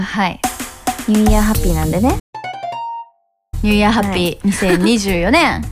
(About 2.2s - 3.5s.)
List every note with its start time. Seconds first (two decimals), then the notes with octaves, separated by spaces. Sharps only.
2.35 A5
2.44 F#5
2.53 G5
2.63 F5
2.72 A#5